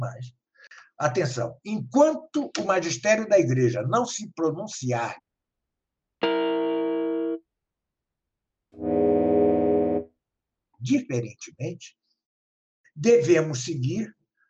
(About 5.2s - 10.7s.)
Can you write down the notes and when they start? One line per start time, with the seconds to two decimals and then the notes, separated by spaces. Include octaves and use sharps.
6.23 E4 A#4
8.75 E2 G#2